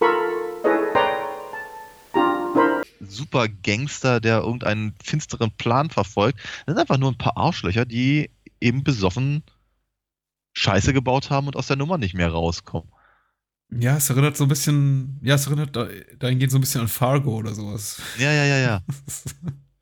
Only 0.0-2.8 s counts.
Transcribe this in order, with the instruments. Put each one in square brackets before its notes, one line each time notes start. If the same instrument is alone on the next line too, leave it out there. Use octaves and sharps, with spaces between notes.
[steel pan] F4 A4 A#4 B5 C#6
E4 G#4 A4 B4 C#5 D#5
B4 C#5 D5 G5 A#5 C6
A5
D4 F4 G4 A#5
D4 E4 A#4 C5 B5